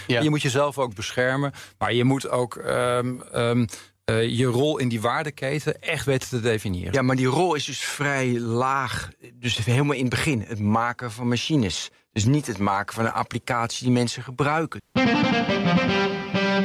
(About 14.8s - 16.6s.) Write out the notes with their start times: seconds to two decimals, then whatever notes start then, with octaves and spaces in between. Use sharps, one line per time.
14.97 C4
15.06 A#3
15.15 D4
15.23 C4
15.32 A#3
15.49 G3
15.66 F3
15.77 C4
15.90 G3
16.35 G3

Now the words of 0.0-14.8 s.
Ja. Je moet jezelf ook beschermen, maar je moet ook ehm, ehm, eh, je rol in die waardeketen echt weten te definiëren. Ja, maar die rol is dus vrij laag. Dus helemaal in het begin, het maken van machines. Dus niet het maken van een applicatie die mensen gebruiken.